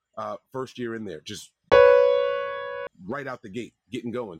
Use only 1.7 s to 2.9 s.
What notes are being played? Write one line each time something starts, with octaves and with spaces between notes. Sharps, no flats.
B4 C#5